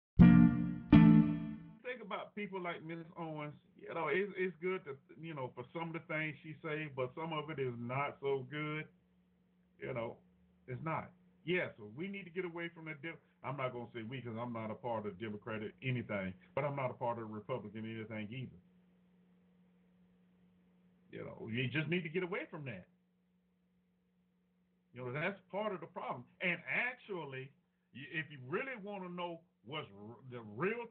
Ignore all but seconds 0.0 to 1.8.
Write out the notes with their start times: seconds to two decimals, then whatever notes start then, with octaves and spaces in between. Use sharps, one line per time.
0.19 C3 F3 A#3 D4
0.93 E3 A3 D4